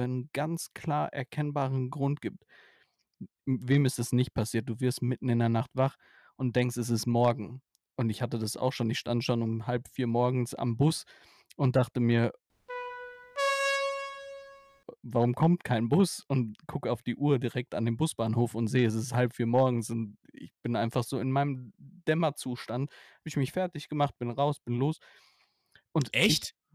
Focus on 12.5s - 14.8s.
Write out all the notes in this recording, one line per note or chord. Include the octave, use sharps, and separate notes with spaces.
B4
C#5